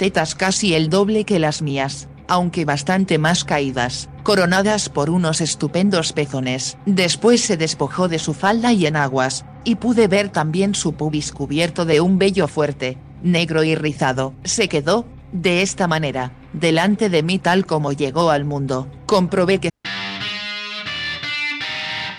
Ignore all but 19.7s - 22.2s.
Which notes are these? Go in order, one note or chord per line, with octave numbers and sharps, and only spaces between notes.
G2
G#3
D#2 D5
D4
G3 D#4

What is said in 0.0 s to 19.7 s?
tetas casi el doble que las mías aunque bastante más caídas, coronadas por unos estupendos pezones. Después se despojó de su falda y enaguas, y pude ver también su pubis cubierto de un vello fuerte, negro y rizado. Se quedó, de esta manera, delante de mí tal como llegó al mundo, comprobé que